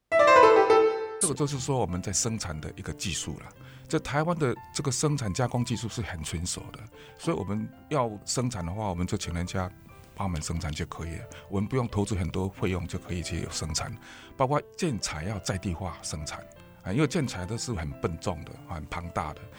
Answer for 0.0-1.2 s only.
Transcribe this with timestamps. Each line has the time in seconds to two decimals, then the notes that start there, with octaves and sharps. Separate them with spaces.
0.12 E5
0.19 D5
0.27 C5
0.36 B4
0.43 A4
0.56 G4
0.70 A4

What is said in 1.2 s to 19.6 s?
这个就是说我们在生产的一个技术了。在台湾的这个生产加工技术是很纯熟的，所以我们要生产的话，我们就请人家帮我们生产就可以了，我们不用投资很多费用就可以去有生产，包括建材要在地化生产。啊，因为建材都是很笨重的，很庞大的，